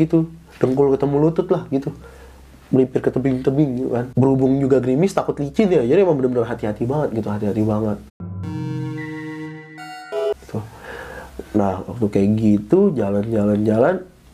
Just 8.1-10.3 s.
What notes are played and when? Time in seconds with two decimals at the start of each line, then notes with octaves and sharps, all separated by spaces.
8.20 G2 F3
8.43 C3 D#3
8.98 A#6 B6
9.78 F#5 F6
10.12 G4 G#4 B4 E5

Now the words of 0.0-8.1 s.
gitu dengkul ketemu lutut lah gitu. Melipir ke tebing-tebing gitu kan. Berhubung juga gerimis takut licin ya. Jadi emang bener-bener hati-hati banget gitu hati-hati banget